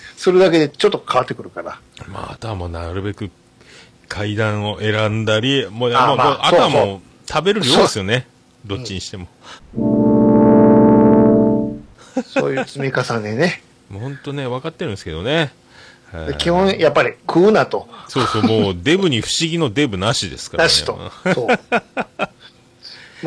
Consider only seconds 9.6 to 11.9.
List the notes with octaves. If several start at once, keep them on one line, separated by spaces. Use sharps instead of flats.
C2 A#2 A3 D4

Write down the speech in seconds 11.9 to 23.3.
そういう積み重ねね。もう本当ね、分かってるんですけどね。基本、やっぱり食うなと。そうそう、もう デブに不思議のデブなしですからね。なしと。そう。